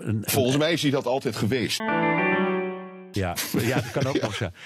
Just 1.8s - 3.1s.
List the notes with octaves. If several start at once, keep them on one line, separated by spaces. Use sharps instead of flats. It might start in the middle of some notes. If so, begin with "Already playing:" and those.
Already playing: A3
E3 D4
D4
F#3 G4
G3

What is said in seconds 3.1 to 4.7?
Ja, ja dat kan ook nog zijn.